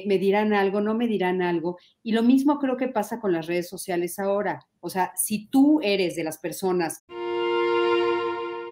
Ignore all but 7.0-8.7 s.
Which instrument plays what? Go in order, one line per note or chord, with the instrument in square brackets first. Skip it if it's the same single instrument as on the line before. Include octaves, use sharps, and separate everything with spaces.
[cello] F4 A#4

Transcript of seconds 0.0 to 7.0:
me, dirán algo, no me dirán algo. Y lo mismo creo que pasa con las redes sociales ahora. O sea, si tú eres de las personas